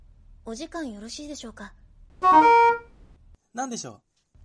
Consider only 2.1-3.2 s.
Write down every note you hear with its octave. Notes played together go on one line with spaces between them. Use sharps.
F#4
D#4
A#4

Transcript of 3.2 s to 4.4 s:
何でしょ